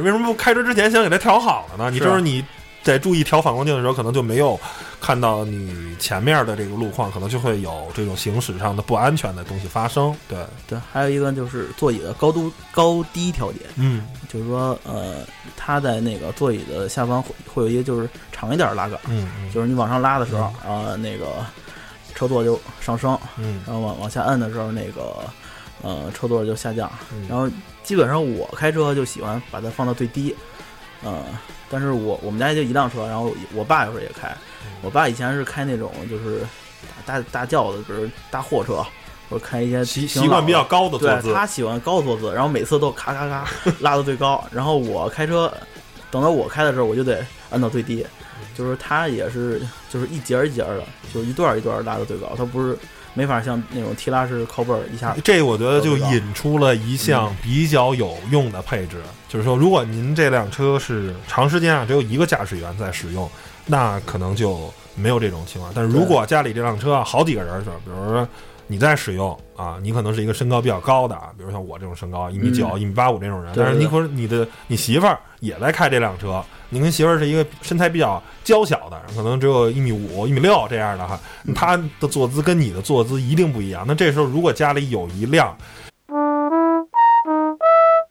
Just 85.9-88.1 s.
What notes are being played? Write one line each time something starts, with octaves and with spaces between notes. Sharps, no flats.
D4
E4
A#5
D#4
E5